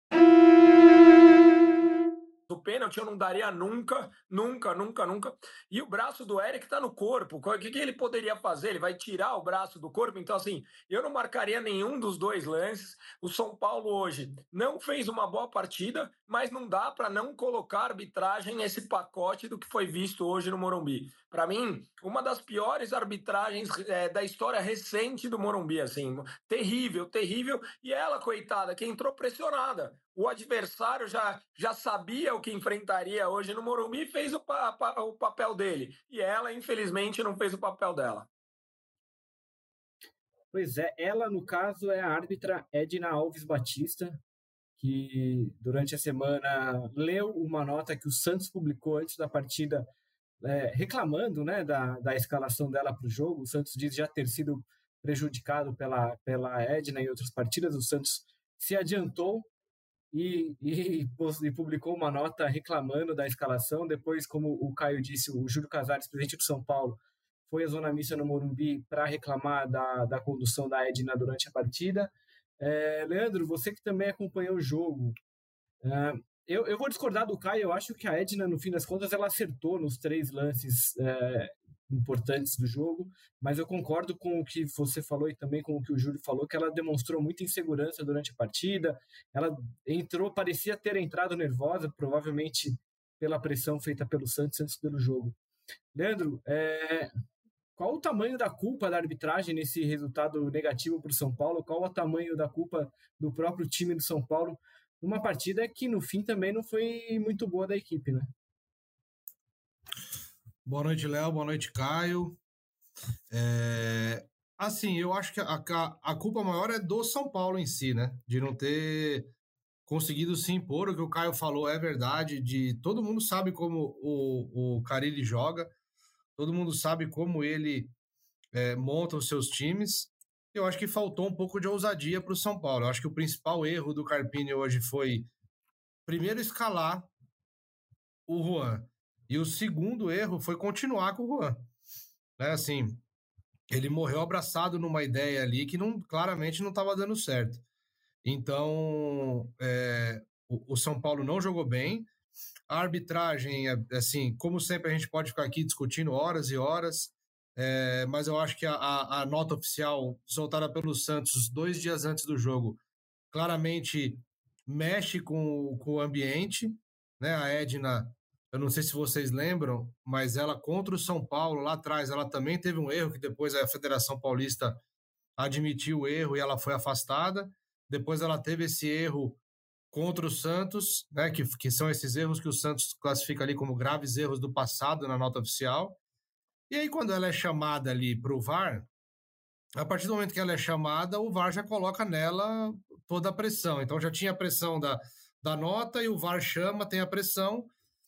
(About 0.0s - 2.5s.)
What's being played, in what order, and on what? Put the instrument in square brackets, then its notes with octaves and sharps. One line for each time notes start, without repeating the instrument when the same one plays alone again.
[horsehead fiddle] E4 F4